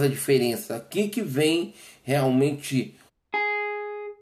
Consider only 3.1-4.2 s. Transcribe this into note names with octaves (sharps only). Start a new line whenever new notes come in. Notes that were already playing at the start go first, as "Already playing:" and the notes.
G#4